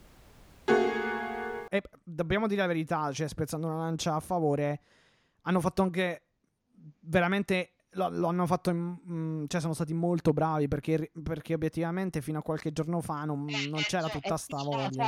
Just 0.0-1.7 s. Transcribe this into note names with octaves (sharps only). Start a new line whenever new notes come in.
A3 A#3 F#4 G#4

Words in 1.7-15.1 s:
e dobbiamo dire la verità, cioè spezzando una lancia a favore, hanno fatto anche veramente... Lo, lo hanno fatto, in- mm, cioè sono stati molto bravi perché, perché obiettivamente fino a qualche giorno fa non, Eh, non c'era cioè, tutta eh, sta voglia.